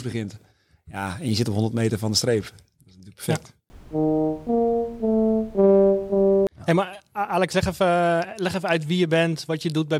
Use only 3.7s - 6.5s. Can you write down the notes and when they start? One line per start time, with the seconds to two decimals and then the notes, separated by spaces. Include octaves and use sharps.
3.93 D#3
4.47 A#3
5.02 A3
5.57 G3
6.11 G3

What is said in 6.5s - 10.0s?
Hey, maar Alex, leg even, leg even uit wie je bent, wat je doet bij